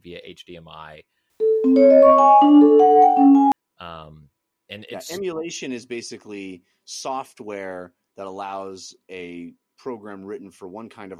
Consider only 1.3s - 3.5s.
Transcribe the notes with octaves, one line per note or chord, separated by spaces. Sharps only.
A4
C4
C#5
D#5
C#6
G#5
D4
A4
F#5
G5
C#4
G#5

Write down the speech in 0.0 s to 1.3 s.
via HDMI.